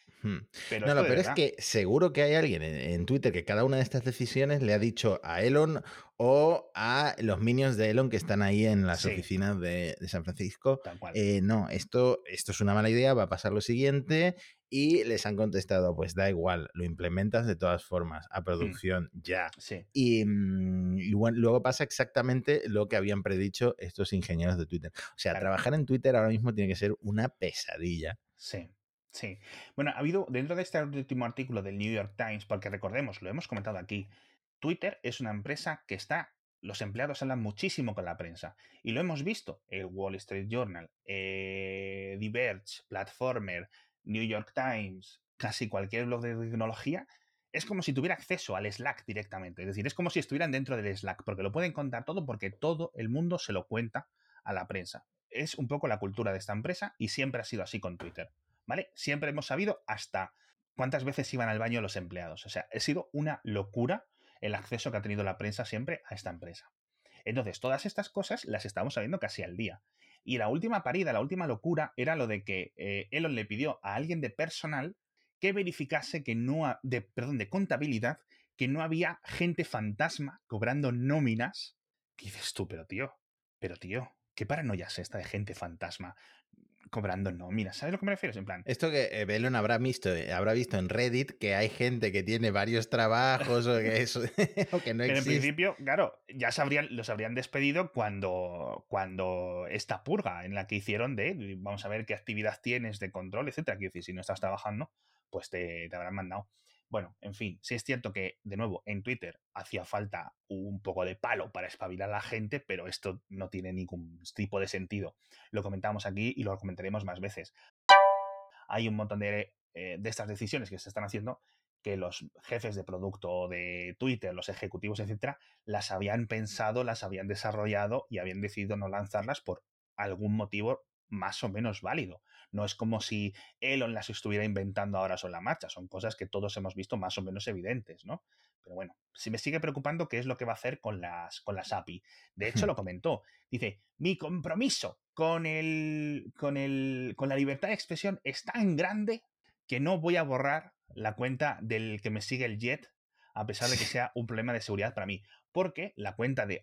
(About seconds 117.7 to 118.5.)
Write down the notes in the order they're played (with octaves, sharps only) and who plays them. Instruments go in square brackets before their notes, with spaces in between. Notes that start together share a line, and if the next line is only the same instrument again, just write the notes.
[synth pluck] D5 G5 B5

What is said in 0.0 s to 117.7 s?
Hmm. Pero no, no, pero es que seguro que hay alguien en, Twitter que cada una de estas decisiones le ha dicho a Elon o a los minions de Elon que están ahí en las oficinas de, San Francisco. Eh, no, esto, esto es una mala idea, va a pasar lo siguiente y les han contestado, pues da igual, lo implementas de todas formas a producción mm. ya. Y, mm, luego pasa exactamente lo que habían predicho estos ingenieros de Twitter. O sea, trabajar en Twitter ahora mismo tiene que ser una pesadilla. Sí. Sí. Bueno, ha habido dentro de este último artículo del New York Times, porque recordemos, lo hemos comentado aquí, Twitter es una empresa que está los empleados hablan muchísimo con la prensa. Y lo hemos visto. El Wall Street Journal, eh, Diverge, Platformer, New York Times, casi cualquier blog de tecnología, es como si tuviera acceso al Slack directamente. Es decir, es como si estuvieran dentro del Slack, porque lo pueden contar todo porque todo el mundo se lo cuenta a la prensa. Es un poco la cultura de esta empresa y siempre ha sido así con Twitter. ¿Vale? Siempre hemos sabido hasta cuántas veces iban al baño los empleados. O sea, ha sido una locura el acceso que ha tenido la prensa siempre a esta empresa. Entonces, todas estas cosas las estamos sabiendo casi al día. Y la última parida, la última locura, era lo de que eh, Elon le pidió a alguien de personal que verificase que no, de, perdón, de contabilidad, que no había gente fantasma cobrando nóminas. ¿Qué dices tú, pero tío? Pero tío, ¿qué paranoia es esta de gente fantasma? Cobrando no. Mira, ¿sabes lo que me refiero? En plan. Esto que eh, Belon habrá visto, eh, habrá visto en Reddit que hay gente que tiene varios trabajos o que eso que no Pero en principio, claro, ya los habrían despedido cuando, cuando esta purga en la que hicieron de vamos a ver qué actividad tienes de control, etcétera. Quiero decir, si no estás trabajando, pues te, te habrán mandado. Bueno, en fin, sí es cierto que, de nuevo, en Twitter hacía falta un poco de palo para espabilar a la gente, pero esto no tiene ningún tipo de sentido. Lo comentamos aquí y lo comentaremos más veces.